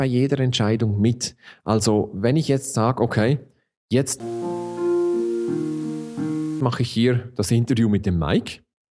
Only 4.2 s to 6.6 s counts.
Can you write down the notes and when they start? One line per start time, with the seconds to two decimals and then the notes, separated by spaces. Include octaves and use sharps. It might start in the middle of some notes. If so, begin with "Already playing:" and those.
Already playing: A#2
4.42 F3
4.77 F4
5.13 A#3
5.48 D#3
5.82 A#3
6.17 D#3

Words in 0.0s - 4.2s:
jeder Entscheidung mit. Also wenn ich jetzt sage, okay, jetzt